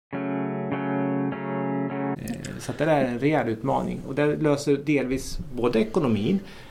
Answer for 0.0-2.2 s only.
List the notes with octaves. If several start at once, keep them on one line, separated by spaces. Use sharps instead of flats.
C#3 F#3 A3 C#4
C#3 F#3 A3 C#4
C#3 F#3 A3 C#4
C#3 F#3 A3 C#4